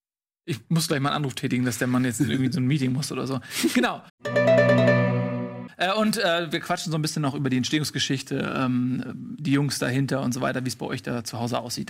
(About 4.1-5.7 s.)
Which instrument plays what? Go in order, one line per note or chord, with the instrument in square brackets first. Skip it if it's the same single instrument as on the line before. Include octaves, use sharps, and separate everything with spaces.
[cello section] B2 F#3 B3 [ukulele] D5
[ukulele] D5
E5
D5
D5
E5
D5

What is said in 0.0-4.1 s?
Ich muss gleich mal einen Anruf tätigen, dass der Mann jetzt irgendwie so ein Meeting muss oder so. Genau.